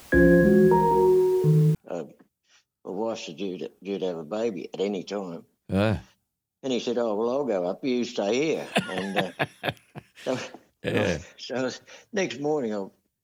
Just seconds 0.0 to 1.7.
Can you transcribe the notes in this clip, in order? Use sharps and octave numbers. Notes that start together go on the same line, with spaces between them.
C2 F3 C#4 F4 C5 G#6
E3 G#3 F#4
A#4 A#5
F#4
D#3 A4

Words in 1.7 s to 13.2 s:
Uh, my wife's due to, due to have a baby at any time." Yeah. And he said, "Oh well, I'll go up. You stay here." And uh, so, yeah. so next morning, I